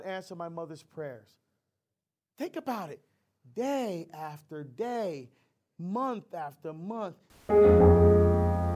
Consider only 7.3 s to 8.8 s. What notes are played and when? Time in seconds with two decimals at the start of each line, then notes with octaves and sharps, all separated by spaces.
7.49 G#3 G#4
7.65 F2
7.79 F2 G#4
7.94 G#3